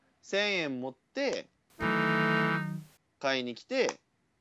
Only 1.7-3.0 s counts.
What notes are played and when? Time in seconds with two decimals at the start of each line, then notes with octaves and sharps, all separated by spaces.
1.81 D#3 E3 F#3 A3 D#4